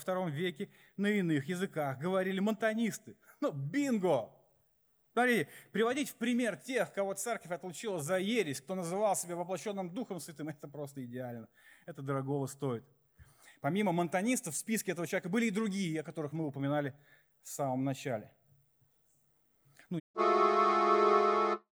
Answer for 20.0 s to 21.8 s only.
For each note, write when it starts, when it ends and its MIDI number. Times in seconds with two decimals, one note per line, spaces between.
20.17 21.53 56
20.17 21.53 57
20.17 21.53 65
20.17 21.53 66
20.17 21.53 68
20.17 21.53 69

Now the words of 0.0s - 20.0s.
втором веке на иных языках говорили монтанисты. Ну, бинго! Смотрите, приводить в пример тех, кого церковь отлучила за ересь, кто называл себя воплощенным Духом Святым, это просто идеально. Это дорогого стоит. Помимо монтанистов в списке этого человека были и другие, о которых мы упоминали в самом начале. Ну,